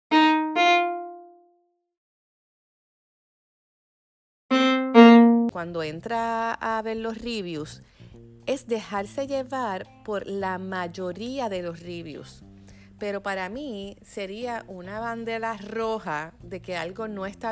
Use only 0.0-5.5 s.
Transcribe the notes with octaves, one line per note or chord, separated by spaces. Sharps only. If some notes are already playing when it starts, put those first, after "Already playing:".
D#4
F4
C4
A#3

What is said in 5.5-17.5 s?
cuando entra a ver los reviews es dejarse llevar por la mayoría de los reviews. Pero para mí sería una bandera roja de que algo no está